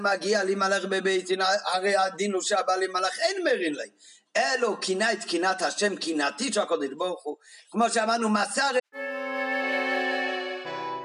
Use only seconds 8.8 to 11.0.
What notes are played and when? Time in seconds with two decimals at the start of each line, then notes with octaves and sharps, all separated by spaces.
8.95 C4 A4 C#5
9.59 F#4 D5
10.65 C3 E3 B4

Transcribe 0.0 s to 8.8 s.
מגיע להימלך בבית דין, הרי הדין הוא שהבא להימלך אין מרין לי. אלו קינה את קינת השם קינתי של הקודש ברוך הוא, כמו שאמרנו מסר